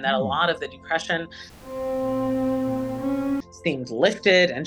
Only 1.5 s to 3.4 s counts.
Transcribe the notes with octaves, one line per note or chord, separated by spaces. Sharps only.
C4
A#2
A#2
C#4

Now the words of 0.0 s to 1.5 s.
that a mm. lot of the depression